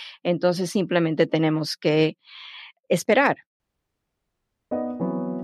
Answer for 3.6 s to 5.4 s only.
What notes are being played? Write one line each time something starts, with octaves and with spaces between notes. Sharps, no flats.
B3 D#4 B4 D5 D#5 F#5
E3 F#3 B3 C4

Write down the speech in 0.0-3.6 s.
entonces simplemente tenemos que esperar